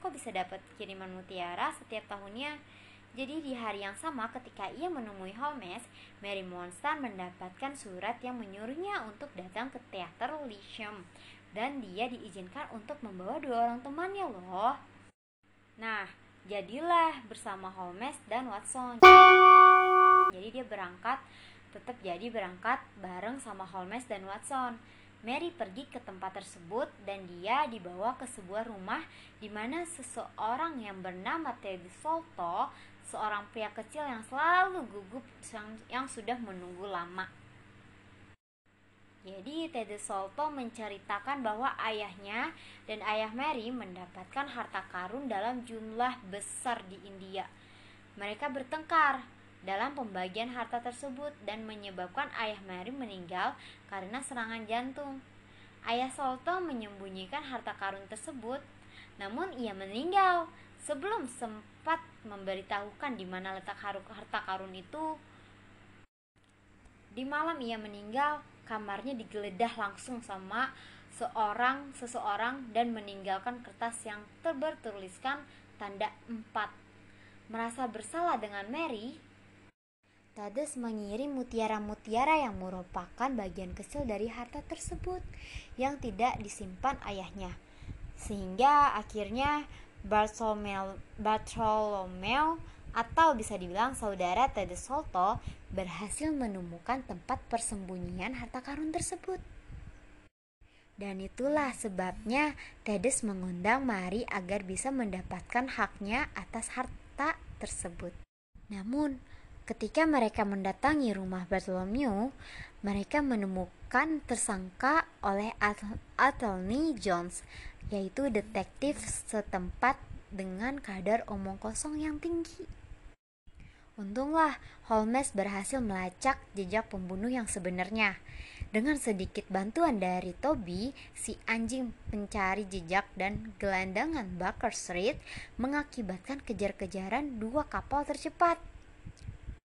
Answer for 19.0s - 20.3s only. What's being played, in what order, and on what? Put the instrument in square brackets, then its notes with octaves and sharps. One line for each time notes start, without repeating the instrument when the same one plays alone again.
[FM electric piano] F#4 C#6 D6 F#6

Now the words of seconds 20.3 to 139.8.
Jadi dia berangkat tetap jadi berangkat bareng sama Holmes dan Watson. Mary pergi ke tempat tersebut dan dia dibawa ke sebuah rumah di mana seseorang yang bernama Teddy Solto, seorang pria kecil yang selalu gugup yang, yang sudah menunggu lama. Jadi Teddy Solto menceritakan bahwa ayahnya dan ayah Mary mendapatkan harta karun dalam jumlah besar di India mereka bertengkar dalam pembagian harta tersebut dan menyebabkan ayah Mary meninggal karena serangan jantung. Ayah Solto menyembunyikan harta karun tersebut, namun ia meninggal sebelum sempat memberitahukan di mana letak harta karun itu. Di malam ia meninggal, kamarnya digeledah langsung sama seorang seseorang dan meninggalkan kertas yang terbertuliskan tanda empat merasa bersalah dengan Mary, Tades mengirim mutiara-mutiara yang merupakan bagian kecil dari harta tersebut yang tidak disimpan ayahnya. Sehingga akhirnya Bartholomew atau bisa dibilang saudara Tede Solto berhasil menemukan tempat persembunyian harta karun tersebut. Dan itulah sebabnya Tedes mengundang Mari agar bisa mendapatkan haknya atas harta tersebut. Namun, ketika mereka mendatangi rumah Bartholomew, mereka menemukan tersangka oleh Athelney Jones, yaitu detektif setempat dengan kadar omong kosong yang tinggi. Untunglah Holmes berhasil melacak jejak pembunuh yang sebenarnya. Dengan sedikit bantuan dari Toby, si anjing pencari jejak dan gelandangan Baker Street mengakibatkan kejar-kejaran dua kapal tercepat.